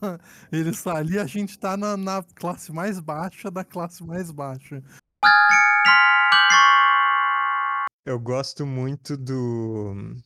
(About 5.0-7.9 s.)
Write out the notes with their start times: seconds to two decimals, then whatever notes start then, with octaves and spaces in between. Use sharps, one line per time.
5.23 G#5 D#6 F6 F#6 G#6 A6
5.49 A6 C#7 D7
5.85 C6 F6 B6 F7
6.32 D6 F#6 G6 F#7
6.50 C#6 A6 C7